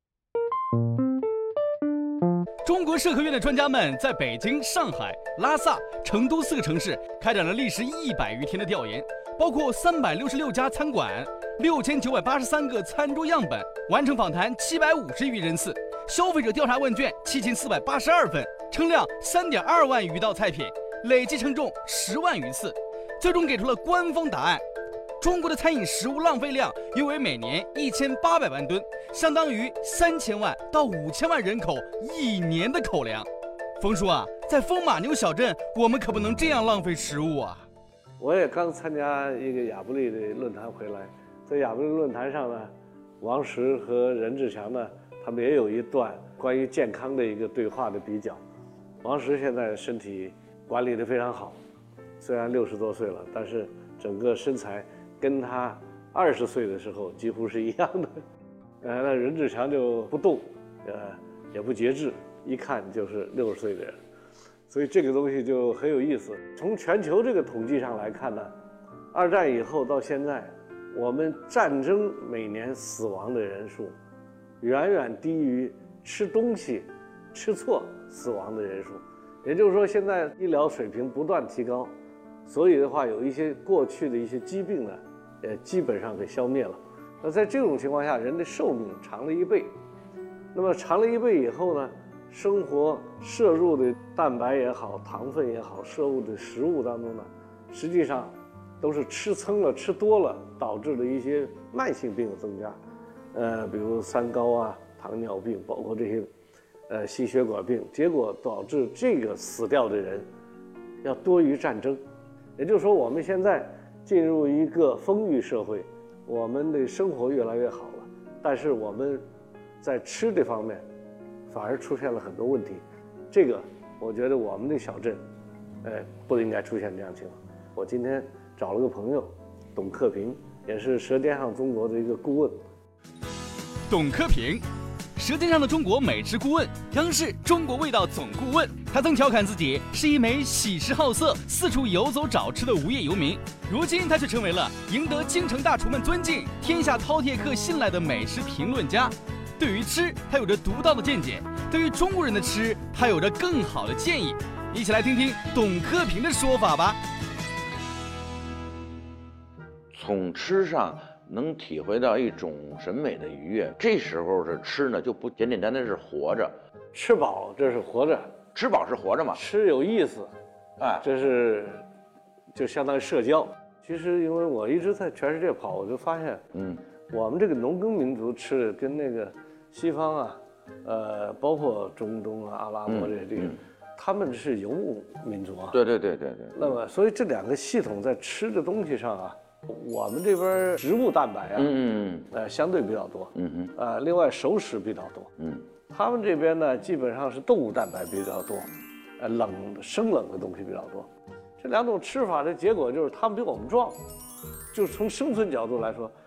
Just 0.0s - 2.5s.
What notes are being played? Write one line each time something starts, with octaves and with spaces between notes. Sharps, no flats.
A#4
C6
A#2
C4
A4
D5
D4
F3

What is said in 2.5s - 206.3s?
中国社科院的专家们在北京、上海、拉萨、成都四个城市开展了历时一百余天的调研，包括三百六十六家餐馆、六千九百八十三个餐桌样本，完成访谈七百五十余人次，消费者调查问卷七千四百八十二份，称量三点二万余道菜品，累计称重十万余次，最终给出了官方答案。中国的餐饮食物浪费量约为每年一千八百万吨，相当于三千万到五千万人口一年的口粮。冯叔啊，在风马牛小镇，我们可不能这样浪费食物啊！我也刚参加一个亚布力的论坛回来，在亚布力论坛上呢，王石和任志强呢，他们也有一段关于健康的一个对话的比较。王石现在身体管理的非常好，虽然六十多岁了，但是整个身材。跟他二十岁的时候几乎是一样的，呃，那任志强就不动，呃，也不节制，一看就是六十岁的人，所以这个东西就很有意思。从全球这个统计上来看呢，二战以后到现在，我们战争每年死亡的人数，远远低于吃东西吃错死亡的人数，也就是说，现在医疗水平不断提高，所以的话，有一些过去的一些疾病呢。呃，基本上给消灭了。那在这种情况下，人的寿命长了一倍。那么长了一倍以后呢，生活摄入的蛋白也好，糖分也好，摄入的食物当中呢，实际上都是吃撑了、吃多了导致的一些慢性病的增加。呃，比如三高啊、糖尿病，包括这些呃心血管病，结果导致这个死掉的人要多于战争。也就是说，我们现在。进入一个丰裕社会，我们的生活越来越好了，但是我们在吃这方面反而出现了很多问题。这个我觉得我们的小镇，哎，不应该出现这样情况。我今天找了个朋友，董克平，也是《舌尖上中国》的一个顾问。董克平。《舌尖上的中国》美食顾问，央视中国味道总顾问。他曾调侃自己是一枚喜食好色、四处游走找吃的无业游民。如今，他却成为了赢得京城大厨们尊敬、天下饕餮客信赖的美食评论家。对于吃，他有着独到的见解；对于中国人的吃，他有着更好的建议。一起来听听董克平的说法吧。从吃上。能体会到一种审美的愉悦，这时候是吃呢，就不简简单单是活着，吃饱这是活着，吃饱是活着嘛，吃有意思，哎，这是就相当于社交。其实因为我一直在全世界跑，我就发现，嗯，我们这个农耕民族吃的跟那个西方啊，呃，包括中东啊、阿拉伯这些地方，他们是游牧民族啊，对对对对对。那么所以这两个系统在吃的东西上啊。我们这边植物蛋白啊，嗯嗯，呃，相对比较多，嗯嗯，呃，另外熟食比较多，嗯，他们这边呢，基本上是动物蛋白比较多，呃，冷生冷的东西比较多，这两种吃法的结果就是他们比我们壮，就是从生存角度来说，